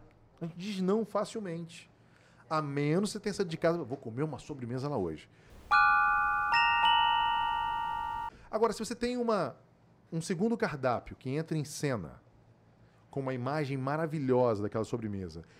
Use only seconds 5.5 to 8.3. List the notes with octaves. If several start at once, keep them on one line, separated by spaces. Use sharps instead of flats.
G#5 D6 F6 F#6 D#7
A#5 A#6 E7 F7
A5 A#5 F#7